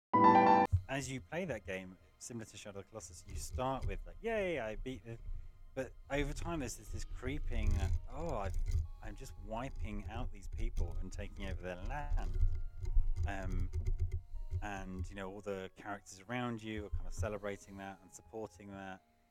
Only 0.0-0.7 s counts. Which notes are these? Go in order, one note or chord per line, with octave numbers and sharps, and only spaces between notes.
A2 G3 B3 B5
A5
G5
A5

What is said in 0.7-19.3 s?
as you play that game, similar to Shadow of the Colossus, you start with like, yay, I beat the. But over time, there's this, this creeping. Oh, I've, I'm just wiping out these people and taking over their land. Um, and you know, all the characters around you are kind of celebrating that and supporting that.